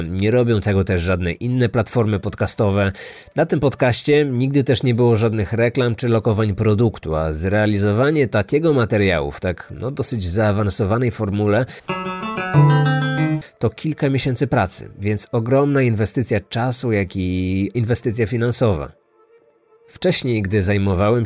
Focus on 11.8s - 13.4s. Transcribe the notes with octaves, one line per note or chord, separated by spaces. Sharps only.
F#3
F#3
A3
F#3
D3 E3
C4
C4
C4
D#3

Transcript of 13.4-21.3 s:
to kilka miesięcy pracy, więc ogromna inwestycja czasu, jak i inwestycja finansowa. Wcześniej, gdy zajmowałem